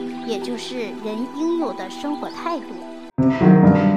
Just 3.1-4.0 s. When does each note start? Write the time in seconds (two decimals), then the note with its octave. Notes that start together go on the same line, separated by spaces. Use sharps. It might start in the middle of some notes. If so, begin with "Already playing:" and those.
3.18 C3
3.41 D#3 F#3
3.63 G2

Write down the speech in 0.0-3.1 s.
也就是人应有的生活态度。